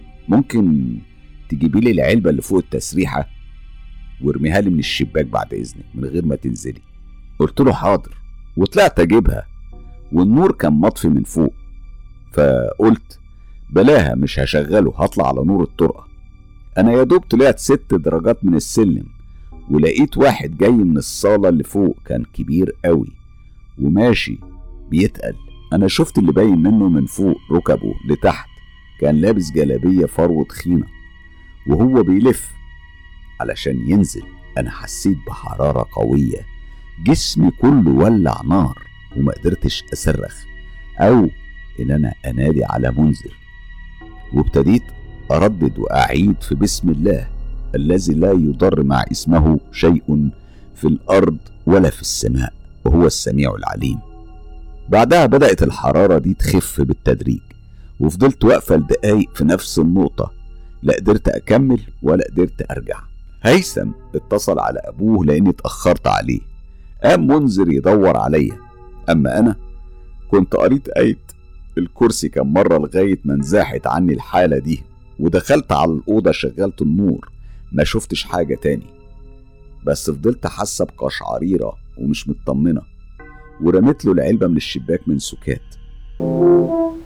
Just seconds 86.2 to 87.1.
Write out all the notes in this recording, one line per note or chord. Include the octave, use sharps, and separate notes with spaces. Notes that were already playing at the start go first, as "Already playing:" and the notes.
Already playing: C3 E3 G#3
F4
E4